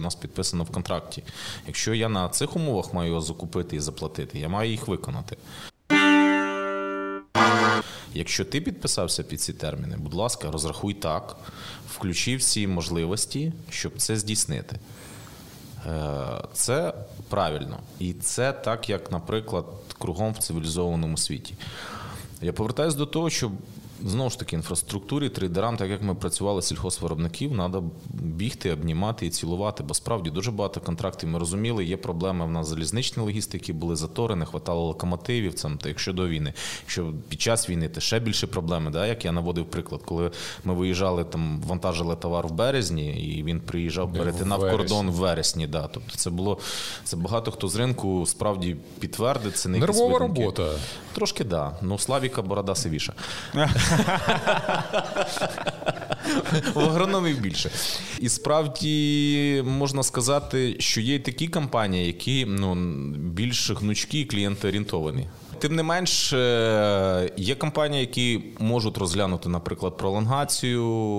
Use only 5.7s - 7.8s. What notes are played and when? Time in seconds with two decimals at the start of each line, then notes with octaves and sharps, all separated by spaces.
5.90 G3 D4
7.35 G#2 A#3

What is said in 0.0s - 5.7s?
нас підписано в контракті. Якщо я на цих умовах маю його закупити і заплатити, я маю їх виконати.